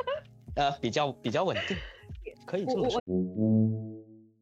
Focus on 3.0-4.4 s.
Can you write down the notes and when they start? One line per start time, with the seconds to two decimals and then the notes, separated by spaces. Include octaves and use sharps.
3.08 F#2
3.37 A2